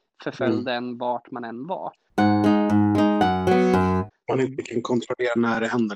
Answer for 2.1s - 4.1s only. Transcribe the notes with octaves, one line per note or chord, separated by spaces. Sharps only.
G#2 F#5
G#3 D#4
G#2
G#3 D#4
F#2 F#5
F#3 B3
F#2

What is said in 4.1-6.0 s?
Man inte kan kontrollera när det händer.